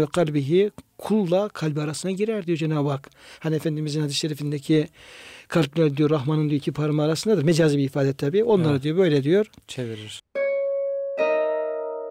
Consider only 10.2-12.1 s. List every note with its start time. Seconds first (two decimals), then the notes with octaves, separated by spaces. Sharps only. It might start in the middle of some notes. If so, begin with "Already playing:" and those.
10.35 C#5
11.17 D#4 A#4 D#5 E5